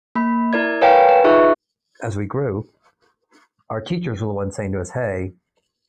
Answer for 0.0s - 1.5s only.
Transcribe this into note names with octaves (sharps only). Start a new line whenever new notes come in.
A#3 B5
E4 A#4 D5 G#6
A#4 B4 C#5 F5 G5 G#5
B4
D#4 F4 G#4 E5 C#6 F#6